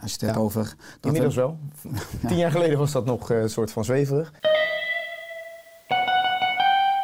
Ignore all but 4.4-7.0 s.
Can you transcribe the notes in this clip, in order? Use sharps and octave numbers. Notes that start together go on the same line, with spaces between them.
D#5
E5
F#5
F#5
F#5
F#5
G5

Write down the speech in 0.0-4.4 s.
Als je het hebt Ja. over... dat Inmiddels we- wel. Tien jaar geleden was dat nog eh, een soort van zweverig.